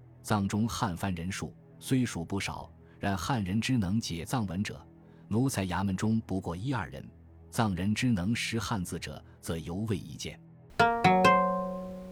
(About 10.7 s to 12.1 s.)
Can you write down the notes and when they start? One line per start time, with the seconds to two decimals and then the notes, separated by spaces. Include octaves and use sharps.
10.79 A#3
11.04 F#3
11.24 C5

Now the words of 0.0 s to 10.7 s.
藏中汉番人数虽属不少，然汉人之能解藏文者，奴才衙门中不过一二人；藏人之能识汉字者，则尤为一见。